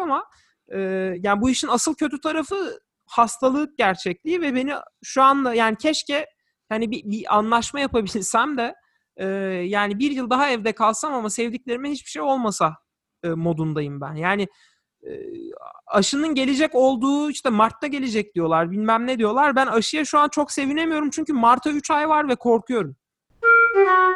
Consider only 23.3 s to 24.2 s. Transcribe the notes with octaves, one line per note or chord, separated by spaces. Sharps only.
A#4
G4
F#4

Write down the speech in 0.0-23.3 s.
ama e, yani bu işin asıl kötü tarafı hastalık gerçekliği ve beni şu anda yani keşke hani bir, bir anlaşma yapabilsem de e, yani bir yıl daha evde kalsam ama sevdiklerime hiçbir şey olmasa e, modundayım ben. Yani e, aşının gelecek olduğu işte Mart'ta gelecek diyorlar bilmem ne diyorlar. Ben aşıya şu an çok sevinemiyorum çünkü Mart'a 3 ay var ve korkuyorum.